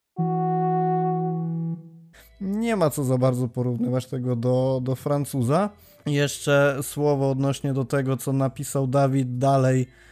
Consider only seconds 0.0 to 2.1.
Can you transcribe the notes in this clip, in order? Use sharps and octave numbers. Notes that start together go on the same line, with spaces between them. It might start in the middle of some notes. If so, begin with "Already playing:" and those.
E3 F#4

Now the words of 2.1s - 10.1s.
nie ma co za bardzo porównywać tego do, do Francuza. Jeszcze słowo odnośnie do tego, co napisał Dawid dalej.